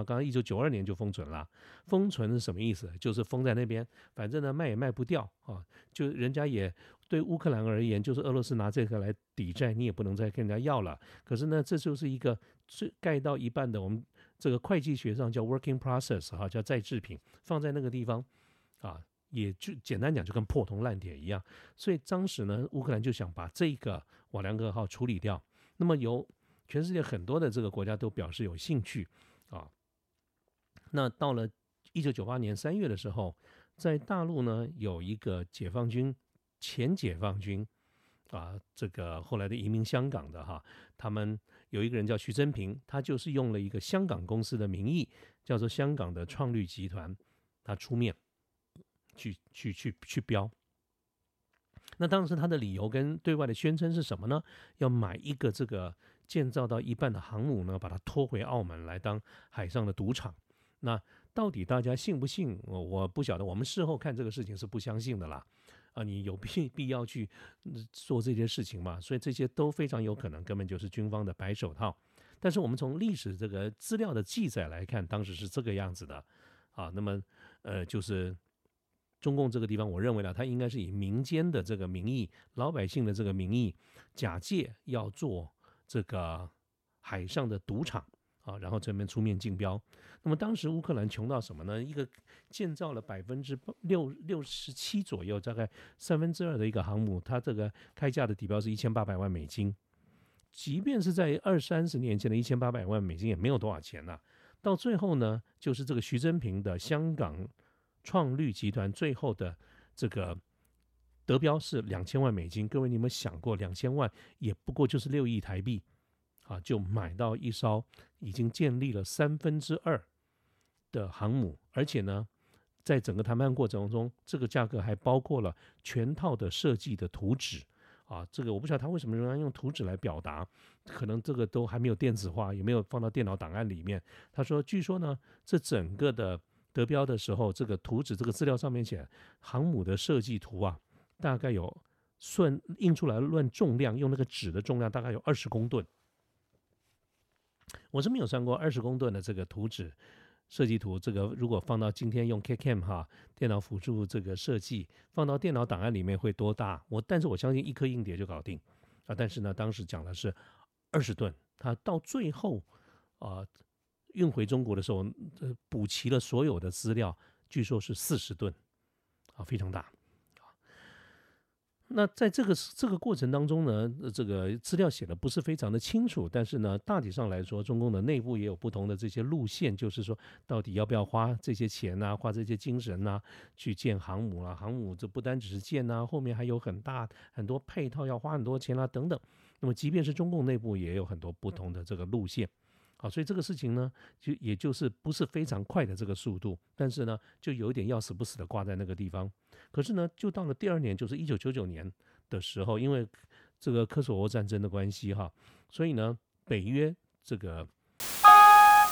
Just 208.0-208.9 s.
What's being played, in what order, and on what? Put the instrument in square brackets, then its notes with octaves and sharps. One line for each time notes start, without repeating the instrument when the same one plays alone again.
[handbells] F#5 D#6 [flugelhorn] G#5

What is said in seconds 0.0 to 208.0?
刚刚一九九二年就封存了，封存是什么意思？就是封在那边，反正呢卖也卖不掉啊，就人家也对乌克兰而言，就是俄罗斯拿这个来抵债，你也不能再跟人家要了。可是呢，这就是一个最盖到一半的，我们 这个会计学上叫 working process 哈，叫在制品，放在那个地方 啊，也就简单讲就跟破铜烂铁一样。所以当时呢，乌克兰就想把这个瓦良格号处理掉，那么由全世界很多的这个国家都表示有兴趣啊。那到了一九九八年三月的时候，在大陆呢有一个解放军前解放军啊，这个后来的移民香港的哈，他们有一个人叫徐增平，他就是用了一个香港公司的名义，叫做香港的创绿集团，他出面去去去去标。那当时他的理由跟对外的宣称是什么呢？要买一个这个建造到一半的航母呢，把它拖回澳门来当海上的赌场。那到底大家信不信？我我不晓得。我们事后看这个事情是不相信的啦。啊，你有必必要去做这些事情吗？所以这些都非常有可能根本就是军方的白手套。但是我们从历史这个资料的记载来看，当时是这个样子的。啊，那么呃，就是。中共这个地方，我认为呢，它应该是以民间的这个名义、老百姓的这个名义，假借要做这个海上的赌场啊，然后这边出面竞标。那么当时乌克兰穷到什么呢？一个建造了百分之六六十七左右，大概三分之二的一个航母，它这个开价的底标是一千八百万美金。即便是在二三十年前的一千八百万美金，也没有多少钱呐。到最后呢，就是这个徐增平的香港。创绿集团最后的这个得标是两千万美金，各位你有没有想过，两千万也不过就是六亿台币啊，就买到一艘已经建立了三分之二的航母，而且呢，在整个谈判过程中，这个价格还包括了全套的设计的图纸啊，这个我不晓得他为什么仍然用图纸来表达，可能这个都还没有电子化，也没有放到电脑档案里面。他说，据说呢，这整个的。得标的时候，这个图纸、这个资料上面写航母的设计图啊，大概有算印出来论重量，用那个纸的重量大概有二十公吨。我是没有算过二十公吨的这个图纸 设计图，这个如果放到今天用 KCAM 哈电脑辅助这个设计，放到电脑档案里面会多大？我但是我相信一颗硬碟就搞定啊。但是呢，当时讲的是二十吨，它到最后啊。运回中国的时候，呃，补齐了所有的资料，据说是四十吨，啊，非常大，那在这个这个过程当中呢，这个资料写的不是非常的清楚，但是呢，大体上来说，中共的内部也有不同的这些路线，就是说，到底要不要花这些钱呐，花这些精神呐，去建航母啊？航母这不单只是建呐，后面还有很大很多配套要花很多钱啊，等等。那么，即便是中共内部，也有很多不同的这个路线。好，所以这个事情呢，就也就是不是非常快的这个速度，但是呢，就有一点要死不死的挂在那个地方。可是呢，就到了第二年，就是一九九九年的时候，因为这个科索沃战争的关系哈，所以呢，北约这个